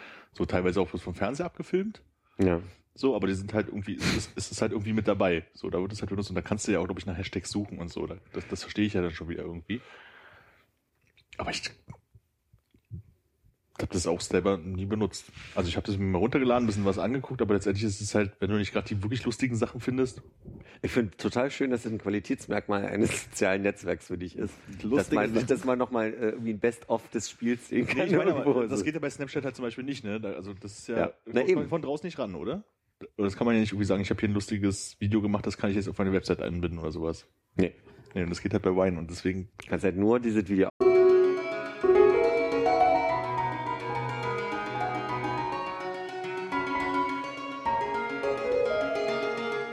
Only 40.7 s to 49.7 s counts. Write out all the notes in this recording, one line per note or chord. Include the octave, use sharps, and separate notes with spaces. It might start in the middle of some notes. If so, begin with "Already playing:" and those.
E4 F#4
G#3
G#3
C#4
E4
G#3
G#3
G#3 F#4
C#4 G#4
E4 A#4
E4
C#4
C#4 A#4
E4 F#5
E4 F#5
E4 A#5
B2 B5
B2
B2 A#5
D#4
A#4 B5
B2
G#5
B2 A#5
A#4
G#3 B5
G#3
D#4 G#5
B2
G#5
G#3 F#5
D#4
B2 B5
D#4 G#5
F#3 A#5
C#5
F#3
F#4
F#4
F#4
F#3
F#4
C#4 B5
C#4
F#4 B5
C#4
C#4
C#5
C#5
C#4
A#3 A#5
G#4
A#3
C#4
G#4 C#5
G#4
B4
G#4 A#4
A#3 D#5
C#4 E5
G#4
A#3
G#4
A#3
G#4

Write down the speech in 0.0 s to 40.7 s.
So teilweise auch bloß vom Fernseher abgefilmt. Ja. So, aber die sind halt irgendwie, es ist, es ist halt irgendwie mit dabei. So, da wird es halt benutzt und da kannst du ja auch, glaube ich, nach Hashtags suchen und so. Da- Das, das verstehe ich ja dann schon wieder irgendwie. Aber ich habe das auch selber nie benutzt. Also ich habe das mir mal runtergeladen, ein bisschen was angeguckt, aber letztendlich ist es halt, wenn du nicht gerade die wirklich lustigen Sachen findest. Ich finde total schön, dass es ein Qualitätsmerkmal eines sozialen Netzwerks für dich ist. dass Lustige man, Sachen. dass man nochmal äh, irgendwie ein Best-of des Spiels sehen Nee, kann. ich meine, aber das geht ja bei Snapchat halt zum Beispiel nicht, ne? Also das ist ja, Ja. Na, eben. von draußen nicht ran, oder? Oder das kann man ja nicht irgendwie sagen, ich habe hier ein lustiges Video gemacht, das kann ich jetzt auf meine Website einbinden oder sowas. nee. Nee, und das geht halt bei Wine und deswegen, Du kannst halt nur dieses Video